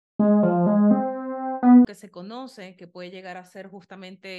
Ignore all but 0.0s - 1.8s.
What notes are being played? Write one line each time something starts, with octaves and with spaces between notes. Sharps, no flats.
G#3
F3
G#3
C4
B3